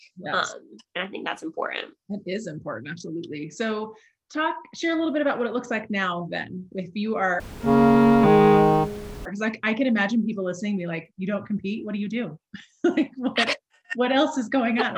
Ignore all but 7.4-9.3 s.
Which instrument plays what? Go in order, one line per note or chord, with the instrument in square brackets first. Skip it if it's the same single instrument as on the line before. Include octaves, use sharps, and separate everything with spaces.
[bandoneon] C#3 [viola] A#3
[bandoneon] D#3 [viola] G#3